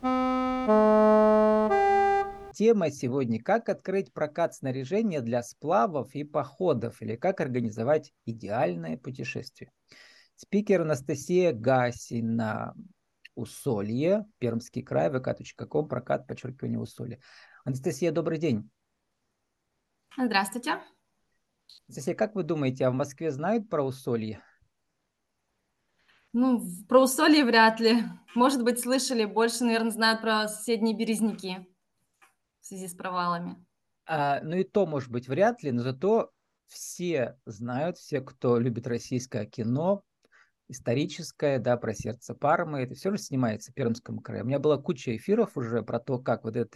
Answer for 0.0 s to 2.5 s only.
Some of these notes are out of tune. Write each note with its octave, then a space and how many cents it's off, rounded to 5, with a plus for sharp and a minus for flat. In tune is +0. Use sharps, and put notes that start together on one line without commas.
C4 -35
A3 -40
G4 +25